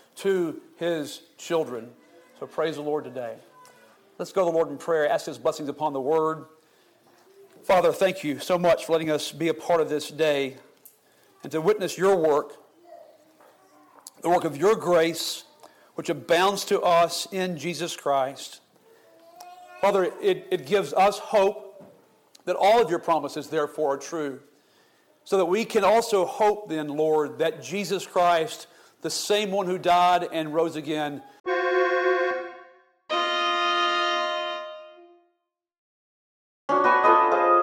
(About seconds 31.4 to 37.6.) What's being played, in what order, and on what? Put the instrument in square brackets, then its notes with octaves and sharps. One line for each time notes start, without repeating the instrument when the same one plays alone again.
[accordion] F4 F#4 C5 C#6
[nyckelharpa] F4 D#5
[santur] C#4 D4 F#4
F#4 B4 F#5 G#5
F4 A4 B4 D#5
G#4 C5 F5